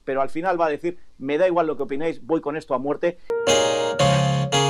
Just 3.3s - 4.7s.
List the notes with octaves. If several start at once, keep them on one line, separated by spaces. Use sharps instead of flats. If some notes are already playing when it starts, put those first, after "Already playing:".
Already playing: A#4
A#2 A#3 D#4 G#4 C#5 D#5
C#2 C#3 F3 C#4 F4 C#5
C#3 A#3 C#4 G#4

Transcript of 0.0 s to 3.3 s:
Pero al final va a decir, me da igual lo que opinéis, voy con esto a muerte.